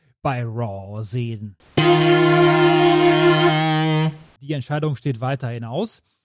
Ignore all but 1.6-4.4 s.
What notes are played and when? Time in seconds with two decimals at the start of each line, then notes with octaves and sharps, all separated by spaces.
1.78 D#3 F4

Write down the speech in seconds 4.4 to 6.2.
Die Entscheidung steht weiterhin aus.